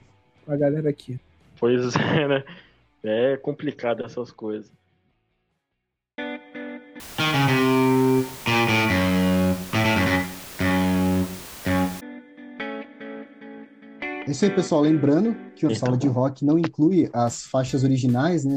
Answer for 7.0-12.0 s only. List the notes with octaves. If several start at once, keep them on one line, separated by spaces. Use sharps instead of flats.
D#3
C#3
C3
A#2
A2
F#2
A2
A2
F#2
F#2
F#2
F#2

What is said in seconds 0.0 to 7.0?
A galera aqui. Pois é, né? É complicado essas coisas.